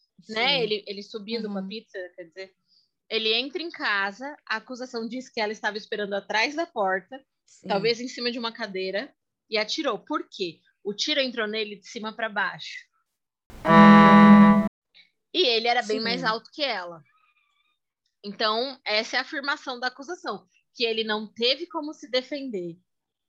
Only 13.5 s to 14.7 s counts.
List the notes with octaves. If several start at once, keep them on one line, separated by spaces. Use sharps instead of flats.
E3 G3 G#3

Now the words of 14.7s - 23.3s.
E ele era bem Sim. mais alto que ela. Então, essa é a afirmação da acusação, que ele não teve como se defender.